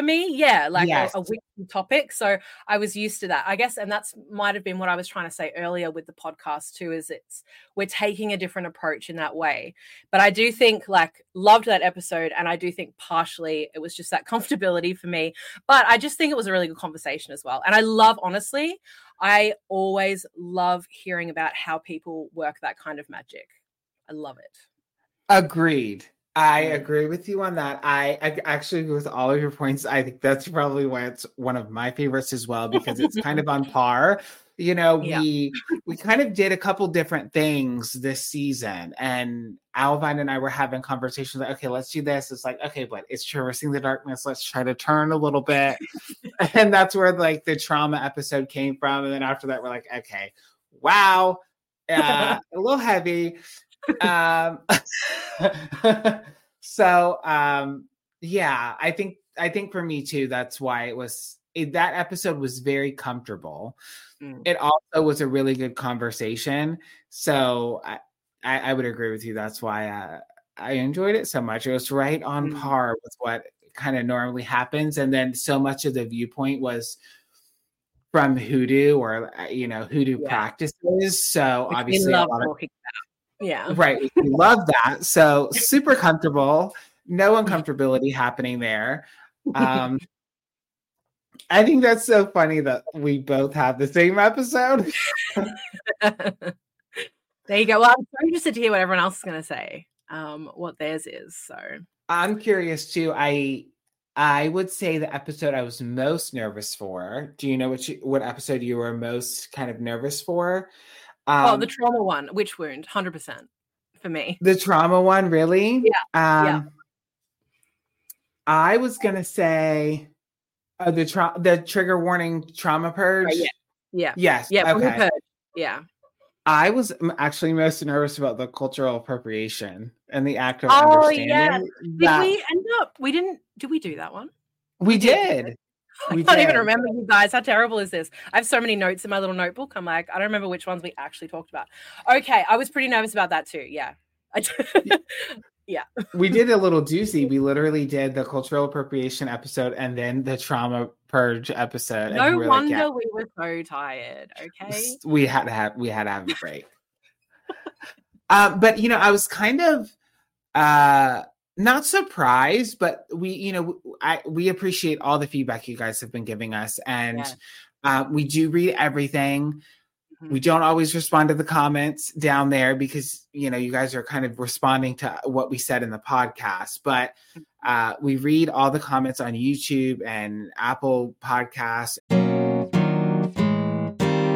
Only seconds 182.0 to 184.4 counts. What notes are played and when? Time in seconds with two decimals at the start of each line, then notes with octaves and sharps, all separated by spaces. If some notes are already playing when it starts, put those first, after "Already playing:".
182.10 B2 F#3 A#3 C#4 F4
182.73 D#3 F#3 A#3 D4 F4
183.36 A2 E3 G#3
184.00 D#3 G3 C4 F4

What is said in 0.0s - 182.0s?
me. Yeah, like yes. a, a weekly topic. So I was used to that, I guess, and that's might have been what I was trying to say earlier with the podcast too. Is it's we're taking a different approach in that way. But I do think like loved that episode, and I do think partially it was just that comfortability for me. But I just think it was a really good conversation as well, and I love honestly. I always love hearing about how people work that kind of magic. I love it. Agreed. I agree with you on that. I, I, actually agree with all of your points. I think that's probably why it's one of my favorites as well because it's kind of on par. You know, yeah. we we kind of did a couple different things this season, and Owlvine and I were having conversations like, okay, let's do this. It's like, okay, but it's traversing the darkness. Let's try to turn a little bit, and that's where like the trauma episode came from. And then after that, we're like, okay, wow, uh, a little heavy um, so um, yeah, I think I think for me too, that's why it was it, that episode was very comfortable. Mm. It also was a really good conversation. So I, I, I would agree with you. That's why uh, I enjoyed it so much. It was right on mm. par with what kind of normally happens, and then so much of the viewpoint was from hoodoo or uh, you know hoodoo yeah. practices. So Which obviously, a lot of, yeah. Right. We love that. So super comfortable. No uncomfortability happening there. Um, I think that's so funny that we both have the same episode. there you go. Well, I'm so interested to hear what everyone else is going to say, um, what theirs is. So I'm curious too. I I would say the episode I was most nervous for. Do you know you, what episode you were most kind of nervous for? Um, oh, the um, trauma one, witch wound, hundred percent for me. The trauma one, really? Yeah. Um, yeah. I was gonna say uh, the tra- the trigger warning trauma purge. yeah. Yeah. Yes. Yeah. Okay. Yeah. I was actually most nervous about the cultural appropriation and the act of oh, understanding. Yeah. Did that... we end up? We didn't. Did we do that one? We, we did. did. I can't did. even remember you guys. How terrible is this? I have so many notes in my little notebook. I'm like, I don't remember which ones we actually talked about. Okay, I was pretty nervous about that too. Yeah. yeah. we did a little doozy. We literally did the cultural appropriation episode and then the trauma purge episode. No we wonder like, yeah. we were so tired. Okay. We had to have we had to have a break. um, but you know, I was kind of uh not surprised, but we, you know, I we appreciate all the feedback you guys have been giving us, and yeah. uh, we do read everything. Mm-hmm. We don't always respond to the comments down there because you know you guys are kind of responding to what we said in the podcast, but mm-hmm. uh, we read all the comments on YouTube and Apple Podcasts